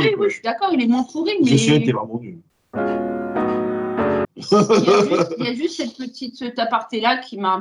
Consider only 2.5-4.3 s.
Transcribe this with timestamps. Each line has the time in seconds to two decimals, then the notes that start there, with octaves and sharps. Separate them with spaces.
2.73 E2 B2 G#3 C#4 F4
3.35 A2 F#3 B3 D#4 F#4
3.97 F#2 C#3 F#3 A3 D4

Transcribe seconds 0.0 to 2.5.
oui, oui, je suis d'accord, il est moins pourri, mais. Ceci était vraiment nul.